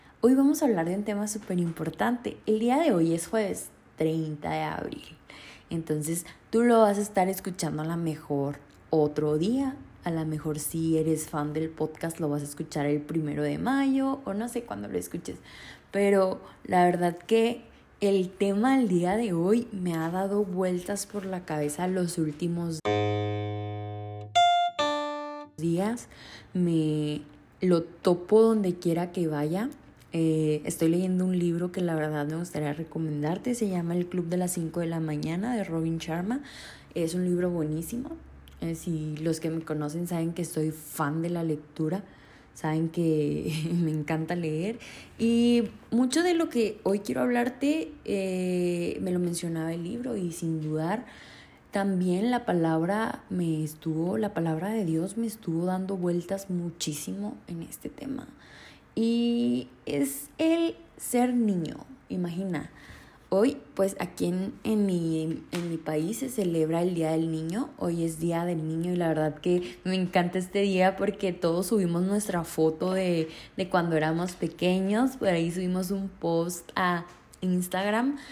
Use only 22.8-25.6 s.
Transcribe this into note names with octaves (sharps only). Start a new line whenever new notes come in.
G#2
F5
D4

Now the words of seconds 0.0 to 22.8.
hoy vamos a hablar de un tema súper importante. El día de hoy es jueves 30 de abril, entonces tú lo vas a estar escuchando a la mejor otro día a lo mejor si eres fan del podcast lo vas a escuchar el primero de mayo o no sé cuándo lo escuches. Pero la verdad que el tema del día de hoy me ha dado vueltas por la cabeza los últimos